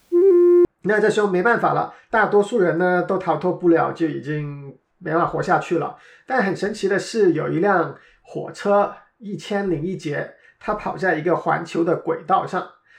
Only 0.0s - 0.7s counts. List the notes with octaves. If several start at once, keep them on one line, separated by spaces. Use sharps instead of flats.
F4
G4
F4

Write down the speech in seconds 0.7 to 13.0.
那这时候没办法了，大多数人呢都逃脱不了，就已经没办法活下去了。但很神奇的是，有一辆火车一千零一节，它跑在一个环球的轨道上。